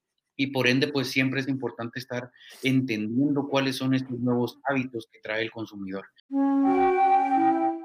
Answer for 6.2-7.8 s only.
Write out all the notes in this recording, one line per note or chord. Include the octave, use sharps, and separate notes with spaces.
C#4
F#4 G5
C#4
E4